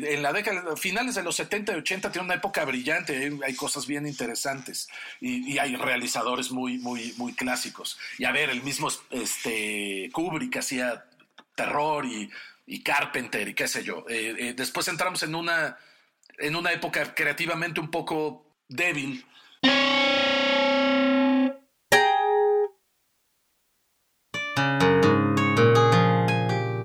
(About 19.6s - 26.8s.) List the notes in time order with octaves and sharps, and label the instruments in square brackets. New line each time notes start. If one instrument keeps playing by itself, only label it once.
[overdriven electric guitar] C4 C#5
[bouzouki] G#4 G5 A#5
[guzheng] D5
C#3
F#2
G#2
C#5
A#2
G#4
F3
G#5
G4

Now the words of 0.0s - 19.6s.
En en la década, finales de los 70 y 80 tiene una época brillante, hay, hay cosas bien interesantes y, y hay realizadores muy, muy, muy clásicos. Y a ver, el mismo este, Kubrick hacía terror y, y Carpenter y qué sé yo. Eh, eh, después entramos en una, en una época creativamente un poco débil